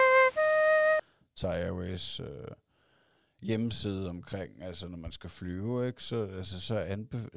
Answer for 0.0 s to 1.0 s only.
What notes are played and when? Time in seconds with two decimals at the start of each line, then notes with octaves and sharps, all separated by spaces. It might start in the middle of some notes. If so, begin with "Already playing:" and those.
Already playing: C5
0.36 D#5